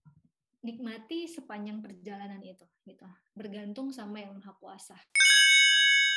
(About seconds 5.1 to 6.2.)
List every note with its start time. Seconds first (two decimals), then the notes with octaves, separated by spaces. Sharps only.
5.15 C#7
5.20 G6
5.25 F#7
5.30 G#6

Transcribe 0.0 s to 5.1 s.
nikmati sepanjang perjalanan itu gitu. Bergantung sama yang maha kuasa.